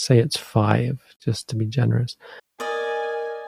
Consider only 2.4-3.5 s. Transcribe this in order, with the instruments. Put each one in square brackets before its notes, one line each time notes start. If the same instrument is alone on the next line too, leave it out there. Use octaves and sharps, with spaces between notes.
[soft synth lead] A#4 [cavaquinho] D5 D#5 [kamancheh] G#5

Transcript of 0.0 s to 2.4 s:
say it's five, just to be generous.